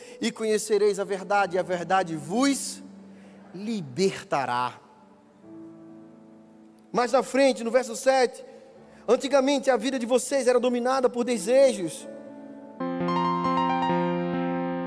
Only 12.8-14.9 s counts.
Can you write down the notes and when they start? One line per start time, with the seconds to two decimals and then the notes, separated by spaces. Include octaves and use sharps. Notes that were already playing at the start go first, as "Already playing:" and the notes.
Already playing: F3 C4 C6
13.00 F3
13.08 C6
13.16 A#5
13.25 C6
13.44 C4 C6
13.57 A#5
13.69 G5
13.82 A#5
13.89 F3
14.34 C4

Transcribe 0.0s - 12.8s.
E conhecereis a verdade, e a verdade vos libertará. Mais na frente, no verso 7, antigamente a vida de vocês era dominada por desejos.